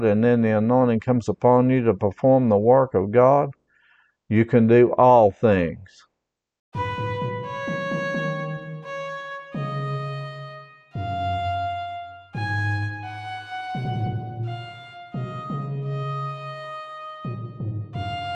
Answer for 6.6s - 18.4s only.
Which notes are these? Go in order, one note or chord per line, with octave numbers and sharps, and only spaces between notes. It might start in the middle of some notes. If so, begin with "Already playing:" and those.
F#2 B4
G#2
A#2
C#5
D#3
D#3
D#3
C#5
C#3 D#5
F#2 F5
G#2 G#5
F#5
B2
A#2
G#2
A#2
F5
B2 D#5
C#3
D#5
A#2
G#2
F#2 F5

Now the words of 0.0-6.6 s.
and then the anointing comes upon you to perform the work of God, you can do all things.